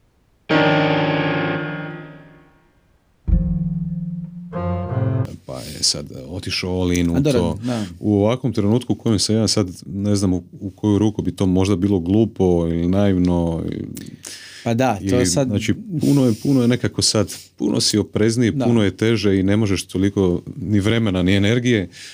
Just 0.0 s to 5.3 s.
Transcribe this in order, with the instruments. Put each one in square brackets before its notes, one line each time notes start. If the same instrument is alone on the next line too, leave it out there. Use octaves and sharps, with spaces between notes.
[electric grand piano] D#3 D4 [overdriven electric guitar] F3 C#4
[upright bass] D#3 F3
[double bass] F#2 F3
A2 C3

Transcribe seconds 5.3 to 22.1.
pa je sad otišao all in u to. da. U ovakvom trenutku u kojem se ja sad, ne znam u, u koju ruku bi to možda bilo glupo ili naivno, pa da, to je sad... Znači, puno je, puno je nekako sad, puno si oprezniji, Da. puno je teže i ne možeš toliko ni vremena, ni energije